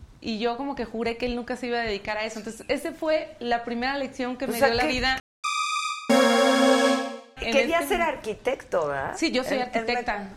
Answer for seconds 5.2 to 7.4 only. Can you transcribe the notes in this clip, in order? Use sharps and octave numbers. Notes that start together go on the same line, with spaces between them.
D6 D#6
A#3 C4 C#5 G#6